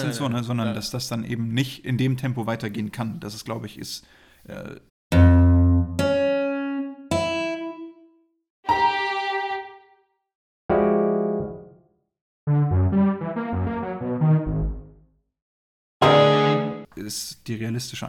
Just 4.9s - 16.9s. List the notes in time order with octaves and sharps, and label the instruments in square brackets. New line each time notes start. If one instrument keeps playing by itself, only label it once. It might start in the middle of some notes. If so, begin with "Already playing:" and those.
[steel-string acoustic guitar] F2
C#4
E4
[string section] G4 [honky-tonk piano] A#5
[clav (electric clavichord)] F3 G#3 E4 F#4 G4 D5
[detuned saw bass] D3
F#2
G3
E3
A#3
F#2
A#3
F#3
B2
D#3
G#1
[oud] D2 E3 D4 [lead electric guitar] D3 [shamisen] C4 D#4 A#4 [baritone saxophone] G#4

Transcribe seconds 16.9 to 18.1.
ist die realistische